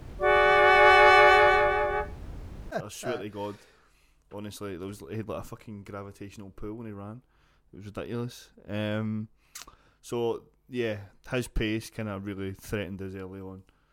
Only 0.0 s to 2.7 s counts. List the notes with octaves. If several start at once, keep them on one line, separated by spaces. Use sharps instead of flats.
F#4 G#4 D5 D6